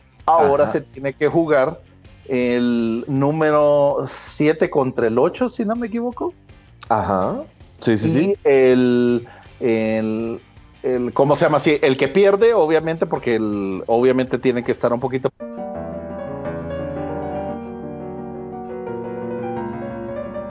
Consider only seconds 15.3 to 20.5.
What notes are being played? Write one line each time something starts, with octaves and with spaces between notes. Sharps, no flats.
A#3 D5
G3 F#5
E2 E5
G3 D5
G3
C#5
C#3
E2 D5
E2
C#5
D3
D3 G4
G3 A#4
F#5
G3 G5
A#3
F#3
D3
F#3
A#3
F#3
A#3 F#5
F#3 B4
A#2 A#4
F#3 B4
B4
A#2
B4
A#2 G5
C#2 A#5
C#2
C#5
C#2
C#2 C#5
D5
G3 C#5
D5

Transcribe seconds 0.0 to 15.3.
ahora se tiene que jugar el número 7 contra el 8, si no me equivoco. Ajá. Sí, sí, sí. El, el, el, ¿cómo se llama así? El que pierde, obviamente, porque el, obviamente tienen que estar un poquito